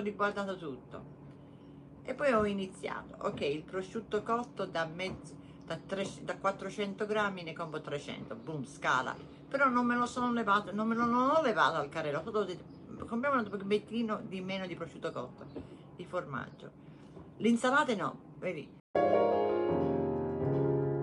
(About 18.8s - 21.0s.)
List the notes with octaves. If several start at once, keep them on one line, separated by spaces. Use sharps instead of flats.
G#2 F3 G#3 C#5 F5
C5
A#4 C#5
G#4 C5
F4 G#4
F2 C3 D#3 A#3 C#4
C#2 C#3 F3 G#3 G4
F4
F4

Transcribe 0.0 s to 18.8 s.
riguardato tutto. E poi ho iniziato, ok, il prosciutto cotto da, mezzo, da, 3, da 400 grammi ne compro 300, boom, scala. Però non me lo sono levato, non me lo non ho levato al carrello, ho detto, compriamo un pochettino di meno di prosciutto cotto, di formaggio L'insalata no, vedi,